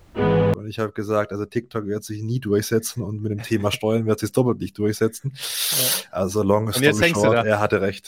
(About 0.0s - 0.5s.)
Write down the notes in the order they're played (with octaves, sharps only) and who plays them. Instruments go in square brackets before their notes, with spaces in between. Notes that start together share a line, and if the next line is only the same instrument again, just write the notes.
[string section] G#1 G#2 E3 G#3 B3